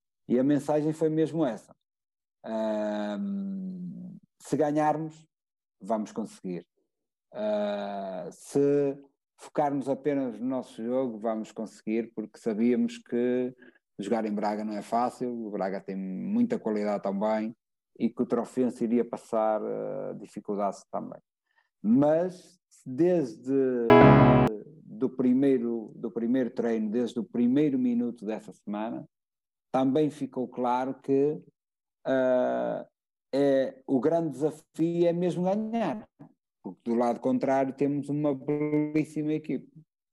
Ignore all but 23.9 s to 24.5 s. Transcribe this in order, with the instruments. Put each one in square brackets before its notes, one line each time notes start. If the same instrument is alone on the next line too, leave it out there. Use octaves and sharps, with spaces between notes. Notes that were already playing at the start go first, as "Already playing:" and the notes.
Already playing: [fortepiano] B2 E4 G#4
C#2
B2